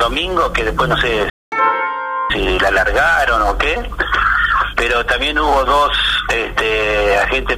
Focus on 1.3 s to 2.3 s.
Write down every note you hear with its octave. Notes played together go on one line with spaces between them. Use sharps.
A4
C5
A#4